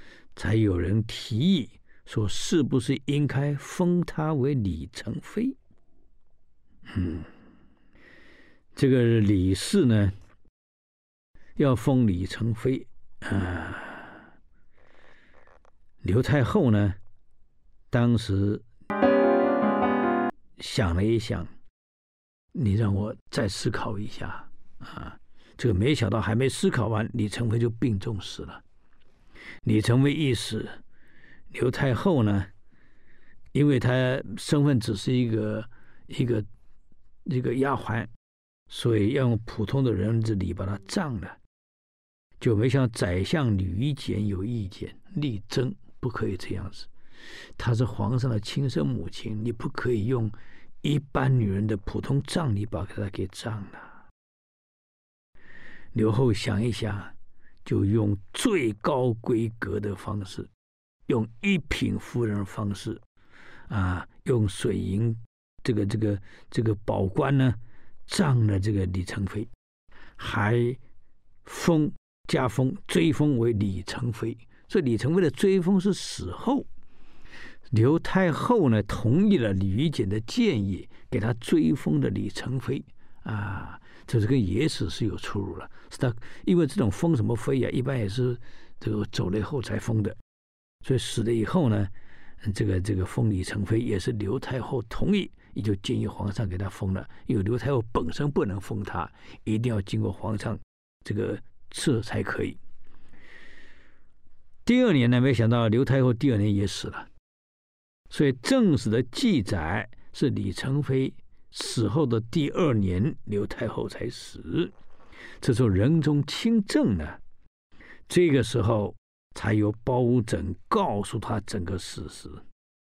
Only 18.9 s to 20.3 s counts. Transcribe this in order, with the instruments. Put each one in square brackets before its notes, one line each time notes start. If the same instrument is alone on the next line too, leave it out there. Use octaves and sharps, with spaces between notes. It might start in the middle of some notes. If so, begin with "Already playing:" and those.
Already playing: [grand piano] G#3 D4 [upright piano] G4
[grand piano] B3 [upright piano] C#4
[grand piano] F4
D4
G#3
B3
F4